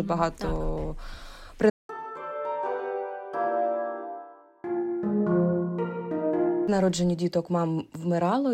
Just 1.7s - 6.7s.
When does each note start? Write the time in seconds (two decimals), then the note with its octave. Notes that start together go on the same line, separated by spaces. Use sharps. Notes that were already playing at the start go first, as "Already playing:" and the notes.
1.89 A4
2.15 C5 D5
2.45 A#5
2.63 G4 B4 F#5
3.33 A#3 D4 E4 F4
4.64 F4
5.03 G#3
5.27 F3
5.79 A#4
6.11 D#4
6.33 F4